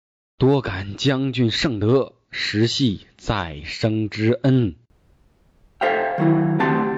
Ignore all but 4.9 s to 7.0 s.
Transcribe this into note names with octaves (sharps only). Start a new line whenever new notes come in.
A4 C5 E5 F5 G5
D#3 F#3 E4
D2 C4 G4 F#5 A5 C6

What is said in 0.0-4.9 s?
：“多感将军圣德，实系再生之恩。